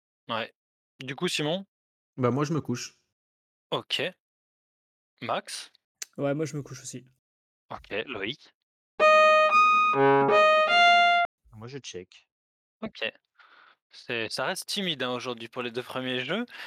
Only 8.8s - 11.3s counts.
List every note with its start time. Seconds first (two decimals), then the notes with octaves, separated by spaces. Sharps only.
8.99 D#5
9.52 D#6
9.97 C#3
10.32 D#5
10.70 F5